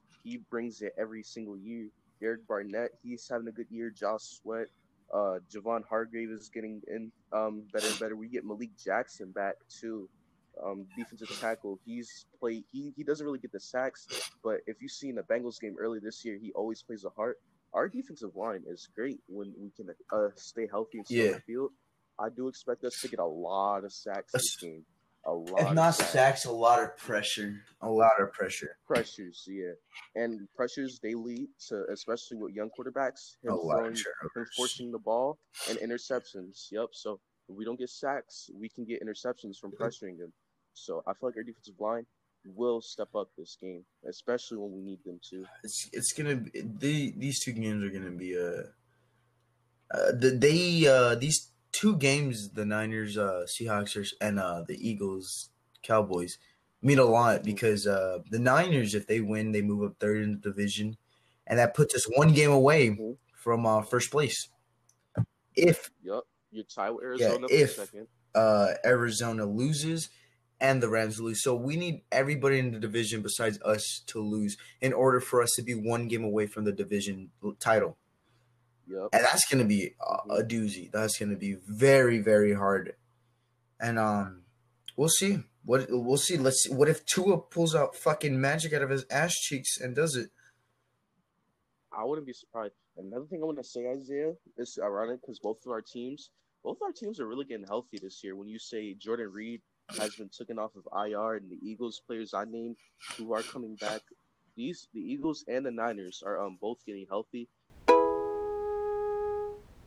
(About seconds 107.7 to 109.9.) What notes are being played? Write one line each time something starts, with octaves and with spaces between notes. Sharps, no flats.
E4 G#4 B4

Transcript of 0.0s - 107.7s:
He brings it every single year. Derek Barnett, he's having a good year. Josh Sweat, uh, Javon Hargrave is getting in um, better and better. We get Malik Jackson back too, um, defensive tackle. He's played. He he doesn't really get the sacks, but if you've seen the Bengals game early this year, he always plays a heart. Our defensive line is great when we can uh, stay healthy and stay on the field. I do expect us to get a lot of sacks this game. A lot. If of not sacks. a lot of pressure. A lot of pressure. pressures, yeah, and pressures they lead to, especially with young quarterbacks, A him throwing, him forcing the ball and interceptions. Yep. So if we don't get sacks, we can get interceptions from pressuring them. So I feel like our defensive line will step up this game, especially when we need them to. It's it's gonna be the these two games are gonna be uh, uh the, they uh these two games the Niners uh Seahawks are, and uh the Eagles Cowboys mean a lot because uh the Niners if they win they move up third in the division and that puts us one game away Mhm. from uh first place. If Yep. You're tied with Arizona for if- second. uh Arizona loses and the Rams lose. So we need everybody in the division besides us to lose in order for us to be one game away from the division title. Yep. And that's going to be a, a doozy. That's going to be very very hard. And um we'll see. What we'll see. Let's see. What if Tua pulls out fucking magic out of his ass cheeks and does it? I wouldn't be surprised. Another thing I want to say, Isaiah, is ironic because both of our teams, both our teams are really getting healthy this year. When you say Jordan Reed has been taken off of IR and the Eagles players I named who are coming back, these the Eagles and the Niners are um both getting healthy,